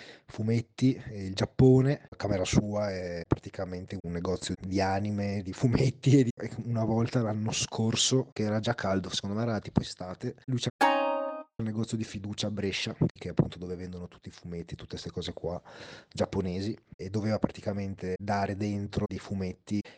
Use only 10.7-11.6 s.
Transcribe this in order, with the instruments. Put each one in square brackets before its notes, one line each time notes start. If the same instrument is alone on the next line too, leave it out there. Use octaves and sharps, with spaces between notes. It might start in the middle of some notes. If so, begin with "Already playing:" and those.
[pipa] C4 C#4 D#4 [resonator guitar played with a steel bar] C#5 A#5